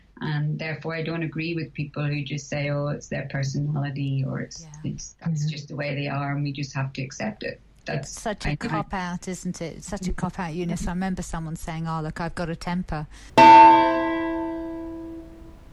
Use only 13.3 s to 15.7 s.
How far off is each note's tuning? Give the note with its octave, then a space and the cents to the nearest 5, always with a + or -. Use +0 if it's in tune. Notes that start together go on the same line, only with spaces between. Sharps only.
E4 +0 C5 +0 A5 +30